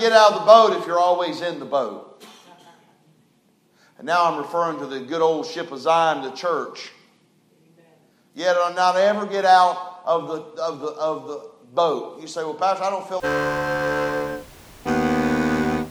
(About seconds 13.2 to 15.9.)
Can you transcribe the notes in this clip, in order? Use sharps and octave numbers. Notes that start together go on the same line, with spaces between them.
D2 D3 C5
D#2 B3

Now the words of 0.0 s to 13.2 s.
get out of the boat if you're always in the boat. And now I'm referring to the good old ship of Zion, the church. Yet I'll not ever get out of the, of, the, of the boat. You say, well, Pastor, I don't feel